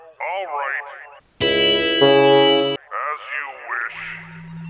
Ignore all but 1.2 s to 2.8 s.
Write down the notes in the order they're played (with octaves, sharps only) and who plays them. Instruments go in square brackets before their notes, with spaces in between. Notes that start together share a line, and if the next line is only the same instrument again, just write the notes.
[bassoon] C#2 [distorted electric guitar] E4
[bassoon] C#3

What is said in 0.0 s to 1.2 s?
all right,